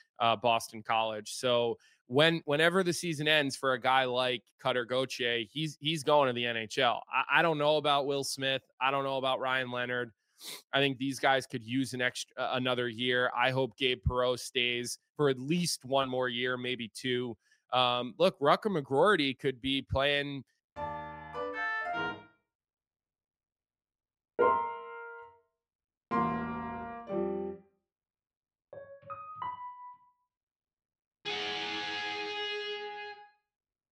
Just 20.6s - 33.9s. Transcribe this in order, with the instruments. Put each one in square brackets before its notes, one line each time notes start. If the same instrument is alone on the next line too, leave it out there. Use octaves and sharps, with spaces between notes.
[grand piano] D#2 D5 A5
D4 B4 D6
[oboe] A4 [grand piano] F5 G6
[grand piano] D#5 F5
[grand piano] B1 G#2 E3 [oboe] A#4
[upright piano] A#4 E5 C6
[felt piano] E1 A1 C#4 [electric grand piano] A#3 C6
[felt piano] F2 G3 D5
[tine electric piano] C#5
D#6
B5
[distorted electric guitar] G#4 F#5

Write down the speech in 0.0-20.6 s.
uh, Boston College. So when whenever the season ends for a guy like Cutter Gauthier, he's he's going to the NHL. I, I, don't know about Will Smith. I don't know about Ryan Leonard. I think these guys could use an extra uh, another year. I hope Gabe Perreault stays for at least one more year, maybe two. Um, look, Rutger McGroarty could be playing